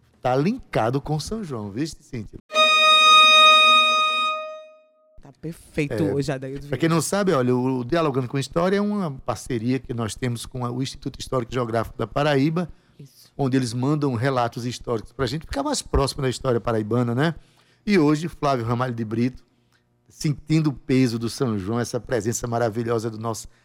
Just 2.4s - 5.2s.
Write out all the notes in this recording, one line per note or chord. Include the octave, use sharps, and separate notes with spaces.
D#5 D#6